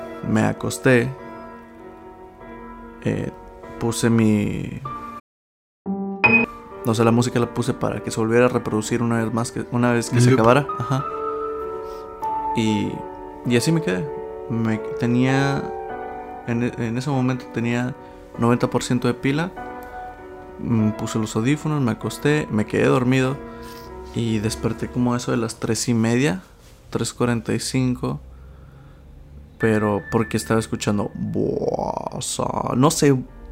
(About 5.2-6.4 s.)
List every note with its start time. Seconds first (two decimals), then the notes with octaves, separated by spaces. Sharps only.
5.86 G3
6.24 A3 A#3 D#7